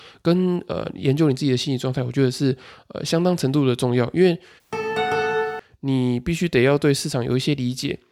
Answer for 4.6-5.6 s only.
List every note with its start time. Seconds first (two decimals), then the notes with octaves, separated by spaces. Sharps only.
4.73 A4
4.96 F#5
5.11 A4